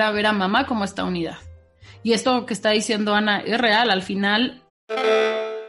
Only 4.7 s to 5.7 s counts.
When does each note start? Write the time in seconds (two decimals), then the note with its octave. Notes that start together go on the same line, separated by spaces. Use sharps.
4.90 A3
4.96 C4
5.03 A3